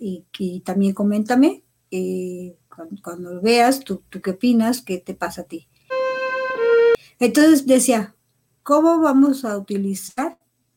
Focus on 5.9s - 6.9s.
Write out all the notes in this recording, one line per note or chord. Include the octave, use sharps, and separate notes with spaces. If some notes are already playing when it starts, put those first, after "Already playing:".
Already playing: C5
A#4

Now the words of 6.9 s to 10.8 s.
Entonces decía, ¿cómo vamos a utilizar